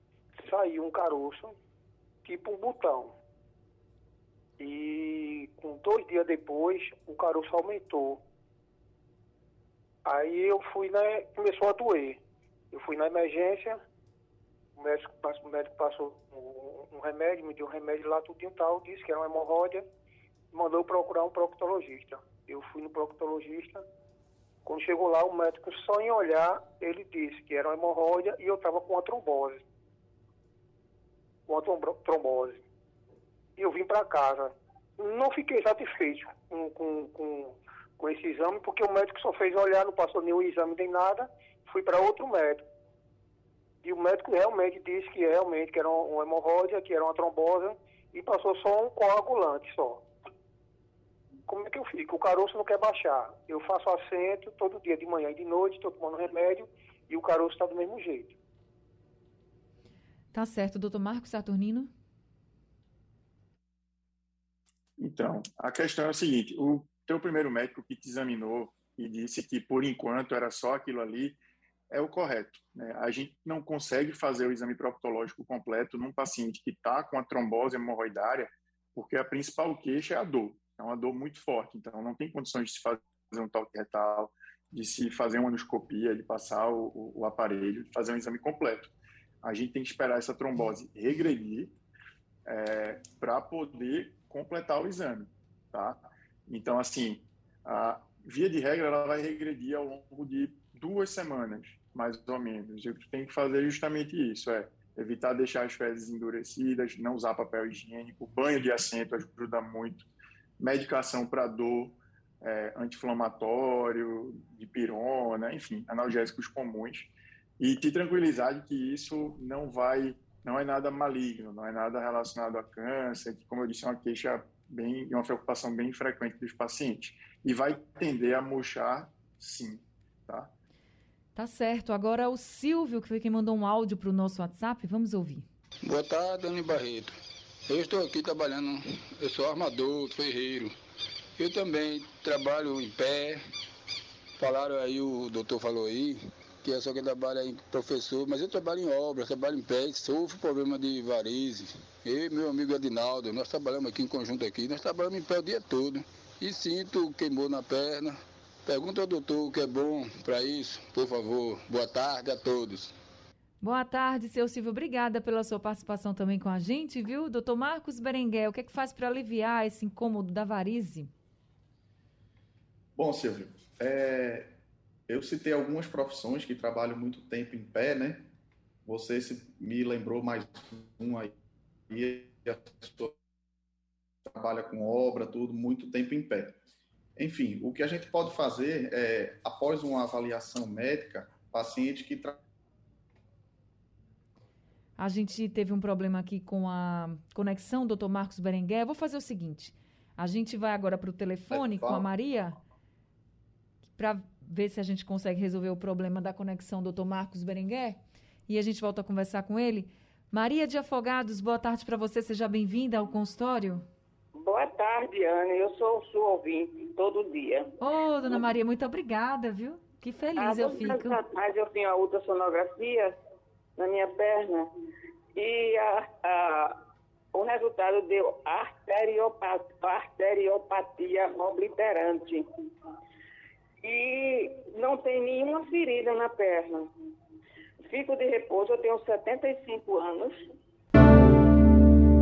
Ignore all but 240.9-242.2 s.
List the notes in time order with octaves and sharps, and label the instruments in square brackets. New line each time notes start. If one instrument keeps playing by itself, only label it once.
[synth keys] D2 C3 A3 D4